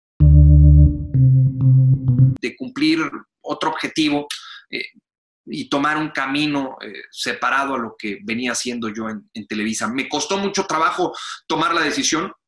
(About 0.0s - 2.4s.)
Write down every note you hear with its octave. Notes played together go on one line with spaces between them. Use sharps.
D2 D3
C3
C3
B2
C3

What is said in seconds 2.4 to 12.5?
cumplir otro objetivo eh, y tomar un camino eh, separado a lo que venía haciendo yo en, Televisa. Me costó mucho trabajo tomar la decisión,